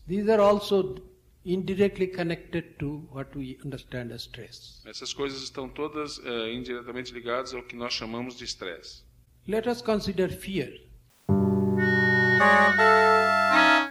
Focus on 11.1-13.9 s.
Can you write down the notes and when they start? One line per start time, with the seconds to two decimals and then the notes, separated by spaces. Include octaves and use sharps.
11.29 G2 B2
11.78 F#4
12.40 G#3 G#4 C#5 D5
12.79 A4 E5 F5 A5
13.51 C#4 D#4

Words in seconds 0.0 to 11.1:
These are also indirectly connected to what we understand as stress. Essas coisas estão todas eh, indiretamente ligadas ao que nós chamamos de estresse. Let us consider fear.